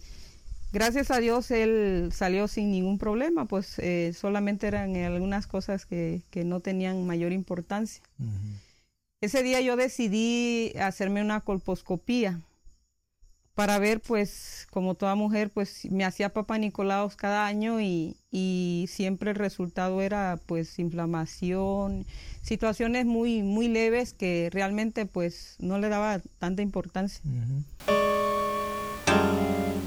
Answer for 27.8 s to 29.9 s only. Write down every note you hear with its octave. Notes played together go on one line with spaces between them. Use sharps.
G#3 D5 C#6
F#2 G3 G#3 F4 G5 A5
F5